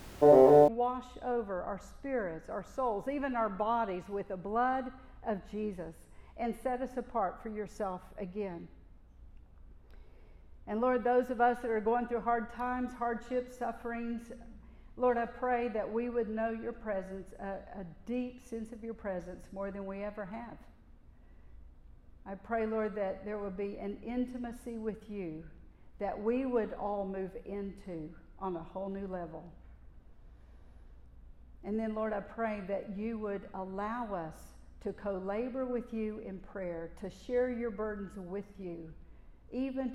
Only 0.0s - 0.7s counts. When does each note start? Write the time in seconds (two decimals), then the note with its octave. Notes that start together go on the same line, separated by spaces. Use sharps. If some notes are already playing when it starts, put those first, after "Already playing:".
0.21 D3
0.31 C3
0.47 D3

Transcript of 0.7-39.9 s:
wash over our spirits, our souls, even our bodies with the blood of Jesus and set us apart for yourself again? And Lord, those of us that are going through hard times, hardships, sufferings, Lord, I pray that we would know your presence, a, a, deep sense of your presence more than we ever have. I pray, Lord, that there would be an intimacy with you that we would all move into on a whole new level. And then, Lord, I pray that you would allow us to co labor with you in prayer, to share your burdens with you, even